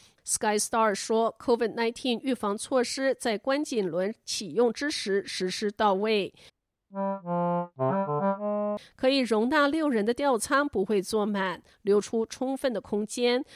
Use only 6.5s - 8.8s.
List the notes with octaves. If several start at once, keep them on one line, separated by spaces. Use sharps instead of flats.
G3
F3
C3
G3
D3
G3
G#3